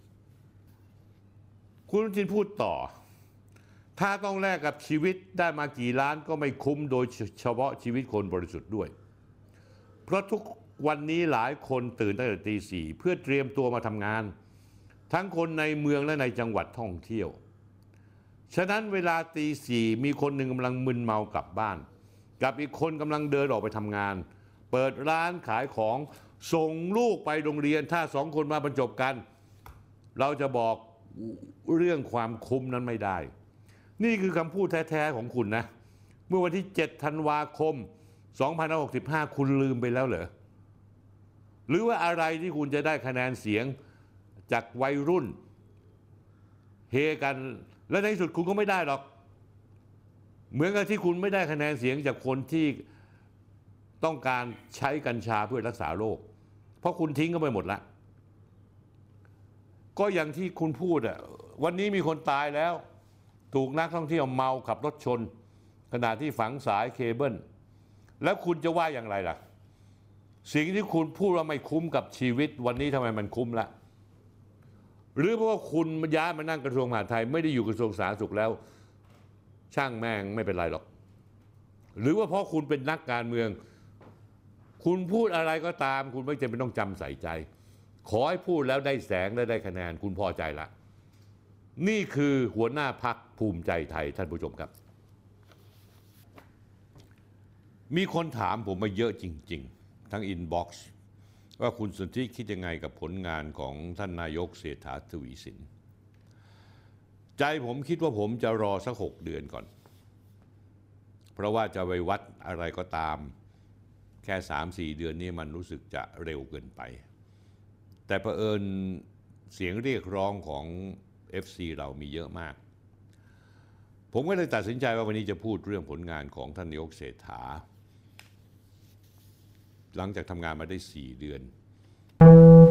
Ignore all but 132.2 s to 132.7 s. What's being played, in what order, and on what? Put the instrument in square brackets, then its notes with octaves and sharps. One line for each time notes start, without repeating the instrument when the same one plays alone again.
[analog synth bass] E3